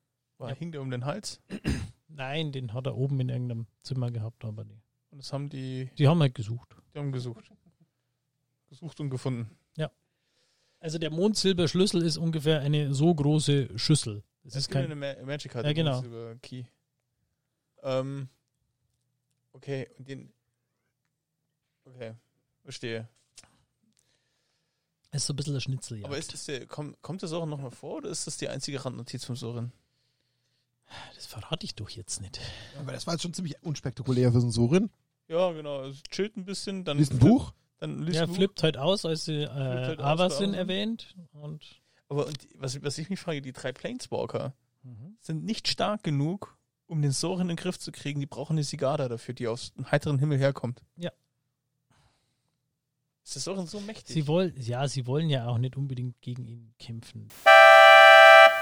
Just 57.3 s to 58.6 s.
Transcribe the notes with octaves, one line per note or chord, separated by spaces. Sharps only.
D5 E5 G5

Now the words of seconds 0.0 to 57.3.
War, ja. Hing der um den Hals? Nein, den hat er oben in irgendeinem Zimmer gehabt, aber die. Und das haben die. Die haben halt gesucht. Die haben gesucht. Gesucht und gefunden. Ja. Also der Mondsilberschlüssel ist ungefähr eine so große Schüssel. Das, das ist keine Ma Magic Card. Ja, genau. Key. Ähm, okay, und den. Okay, verstehe. Ist so ein bisschen der Schnitzel, Aber ist das der, kommt, kommt das auch nochmal vor oder ist das die einzige Randnotiz vom Sorin? Das verrate ich doch jetzt nicht. Aber das war jetzt schon ziemlich unspektakulär für so einen Sorin. Ja, genau. Also chillt ein bisschen, dann. Liest ein Buch? Dann liest ja, flippt halt aus, als sie äh, halt Avasin erwähnt. Und Aber und was, was ich mich frage, die drei Planeswalker mhm. sind nicht stark genug, um den Sorin in den Griff zu kriegen. Die brauchen eine Sigada dafür, die aus dem heiteren Himmel herkommt. Ja. Ist das auch so mächtig? Sie wollen, ja, sie wollen ja auch nicht unbedingt gegen ihn kämpfen.